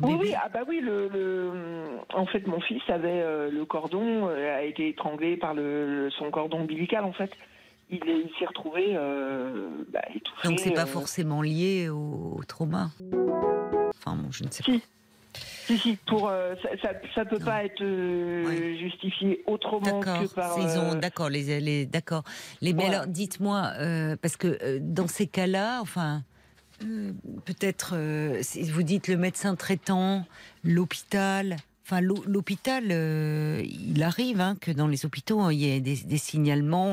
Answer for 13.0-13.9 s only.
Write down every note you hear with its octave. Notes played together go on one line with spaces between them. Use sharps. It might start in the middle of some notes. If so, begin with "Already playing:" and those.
Already playing: F#3
B3 F#4
E4
G#4 B4
E4 G#4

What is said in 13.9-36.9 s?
Enfin bon, je ne sais pas. Si, si, pour, euh, ça ne peut pas être euh, justifié autrement que par. Euh, d'accord, les, les d'accord. Les, mais alors, dites-moi, parce que dans ces cas-là, enfin, peut-être, si vous dites le médecin traitant, l'hôpital. Enfin, l'hôpital, il arrive hein, que dans les hôpitaux, il y a des, des, signalements.